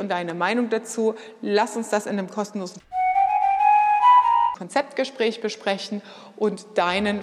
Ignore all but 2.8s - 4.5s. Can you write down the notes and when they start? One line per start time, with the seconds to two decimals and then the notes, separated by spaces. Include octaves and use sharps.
2.93 F#5
3.14 G5
3.27 G#5
3.41 G5
3.58 G#5
4.02 B5
4.22 A#5